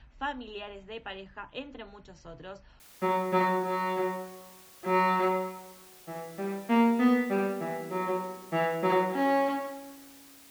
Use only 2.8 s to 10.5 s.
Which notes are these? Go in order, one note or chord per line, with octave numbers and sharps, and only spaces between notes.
F#3
F#3
F#3
F#3
E3
G3
A#3
B3
G3
E3
F#3
E3
F#3
C#4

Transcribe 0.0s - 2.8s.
familiares, de pareja, entre muchos otros.